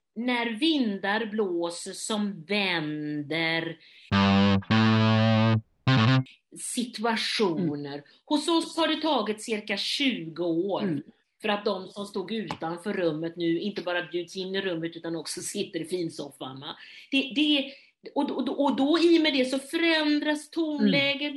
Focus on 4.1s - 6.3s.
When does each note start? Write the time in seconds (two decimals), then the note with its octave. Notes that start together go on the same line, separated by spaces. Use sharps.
4.12 G2
4.71 A2
5.87 C3
5.97 A2
6.07 C3